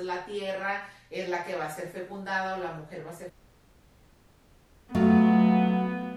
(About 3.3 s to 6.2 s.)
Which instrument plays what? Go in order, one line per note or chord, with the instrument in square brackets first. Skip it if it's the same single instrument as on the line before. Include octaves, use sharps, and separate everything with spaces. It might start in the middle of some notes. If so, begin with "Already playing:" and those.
[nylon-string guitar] F#3 A3 F4 [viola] B3